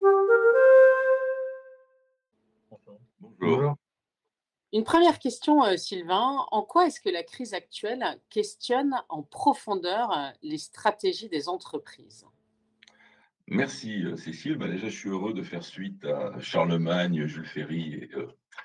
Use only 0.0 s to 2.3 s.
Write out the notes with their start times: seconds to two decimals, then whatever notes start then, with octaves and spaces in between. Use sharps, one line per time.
0.02 G4
0.28 A#4
0.43 A#4
0.53 C5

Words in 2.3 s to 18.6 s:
Bonjour. bonjour. Une première question, euh, Sylvain. En quoi est-ce que la crise actuelle questionne en profondeur euh, les stratégies des entreprises? Merci, euh, Cécile. Bah, déjà, je suis heureux de faire suite à Charlemagne, Jules Ferry